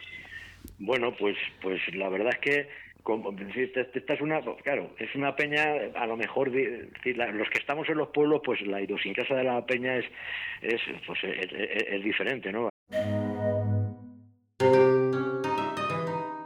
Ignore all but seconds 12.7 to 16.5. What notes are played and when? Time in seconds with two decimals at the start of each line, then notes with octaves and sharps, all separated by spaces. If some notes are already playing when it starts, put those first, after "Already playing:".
12.93 G#2 B3 D#5
14.60 C3
14.73 G4
15.13 C#4
15.44 D#4
15.58 E5
15.77 D#5
15.90 E3
16.07 D#4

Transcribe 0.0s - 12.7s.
Bueno, pues, pues la verdad es que como, esta esta es una, claro, es una peña, a lo mejor los que estamos en los pueblos, pues la idiosincrasia de la peña es, es, pues, es, es- es diferente, ¿no?